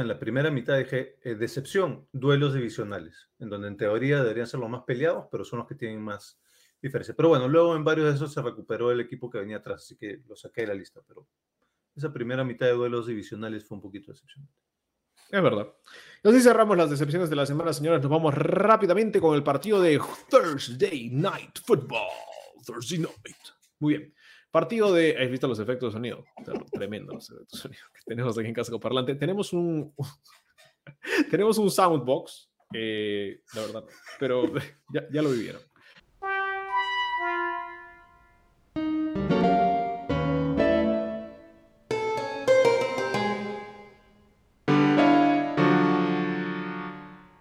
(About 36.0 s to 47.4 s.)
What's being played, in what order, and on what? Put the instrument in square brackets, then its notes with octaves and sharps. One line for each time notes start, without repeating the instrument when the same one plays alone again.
[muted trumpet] G4
B5
F4
[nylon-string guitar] D#4
D2 G3
F3 F#3 A#3 C#4 G4 A4
G4 A#4 F5
D#2 C#4 B4
A3 E4 A4 B4 D5 E5
[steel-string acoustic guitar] A4
C#4
C5
A#4
C4
G4
G#3
[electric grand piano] D3 G3 B3
D4 E4 C#5 D#5 F5
D3 F3 F#3 F#4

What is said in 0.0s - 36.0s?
En la primera mitad dije, eh, decepción, duelos divisionales, en donde en teoría deberían ser los más peleados, pero son los que tienen más diferencia. Pero bueno, luego en varios de esos se recuperó el equipo que venía atrás, así que lo saqué de la lista, pero esa primera mitad de duelos divisionales fue un poquito decepcionante. Es verdad. Así cerramos las decepciones de la semana, señores. Nos vamos rápidamente con el partido de Thursday Night Football. Thursday Night. Muy bien. Partido de. ¿Has visto los efectos de sonido? Tremendo los efectos de sonido que tenemos aquí en Casco Parlante. Tenemos un. tenemos un soundbox. Eh, la verdad. Pero ya, ya lo vivieron.